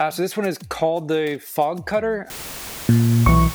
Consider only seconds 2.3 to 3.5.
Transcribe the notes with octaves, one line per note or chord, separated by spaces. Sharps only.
A#2
B1 E3 C#6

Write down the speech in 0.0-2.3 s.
Uh, so this one is called the Fog Cutter,